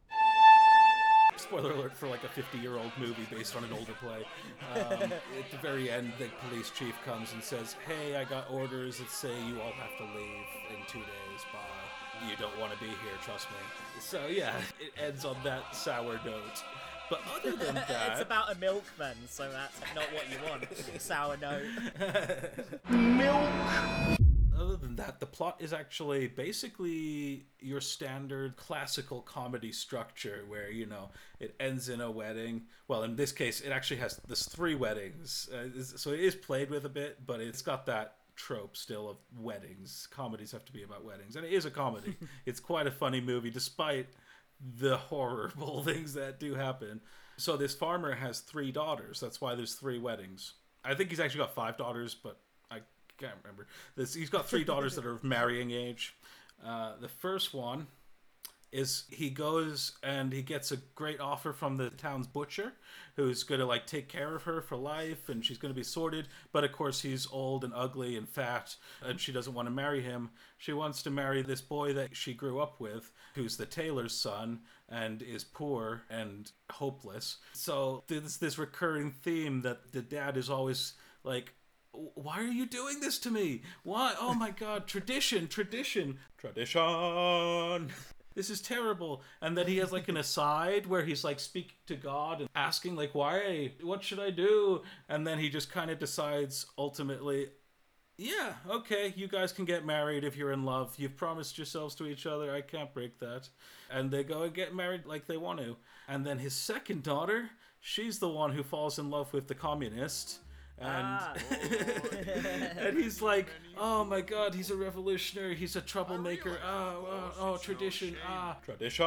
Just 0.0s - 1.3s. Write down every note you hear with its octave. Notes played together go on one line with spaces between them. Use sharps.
A5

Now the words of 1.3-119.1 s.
Spoiler alert for like a 50 year old movie based on an older play. Um, at the very end, the police chief comes and says, "Hey, I got orders that say you all have to leave in two days. Bye. You don't want to be here. Trust me." So yeah, it ends on that sour note. But other than that, it's about a milkman, so that's not what you want. Sour note. Milk. Other than that the plot is actually basically your standard classical comedy structure where you know it ends in a wedding well in this case it actually has this three weddings uh, so it is played with a bit but it's got that trope still of weddings comedies have to be about weddings and it is a comedy it's quite a funny movie despite the horrible things that do happen. So this farmer has three daughters. That's why there's three weddings. I think he's actually got five daughters but i can't remember. This he's got three daughters that are of marrying age. Uh, the first one is he goes and he gets a great offer from the town's butcher who's going to like take care of her for life and she's going to be sorted but of course he's old and ugly and fat and she doesn't want to marry him she wants to marry this boy that she grew up with who's the tailor's son and is poor and hopeless so there's this recurring theme that the dad is always like why are you doing this to me? Why? Oh my god, tradition, tradition, tradition. This is terrible. And then he has like an aside where he's like speaking to God and asking like, why? What should I do? And then he just kind of decides ultimately, yeah, okay, you guys can get married if you're in love. You've promised yourselves to each other. I can't break that. And they go and get married like they want to. And then his second daughter, she's the one who falls in love with the communist. And Ah. and he's like, oh my god, he's a revolutionary, he's a troublemaker. Oh, oh, oh tradition, ah, tradition.